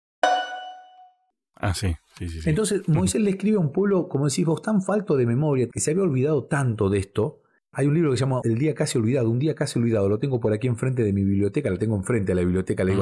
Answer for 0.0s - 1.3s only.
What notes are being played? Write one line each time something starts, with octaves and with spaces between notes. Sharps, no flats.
F#5